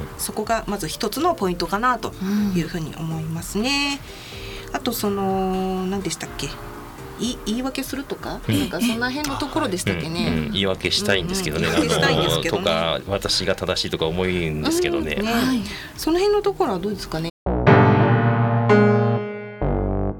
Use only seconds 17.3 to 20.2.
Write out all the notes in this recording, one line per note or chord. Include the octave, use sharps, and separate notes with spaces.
B1
B1 G#2 D3 G3
A#2
G#3
G1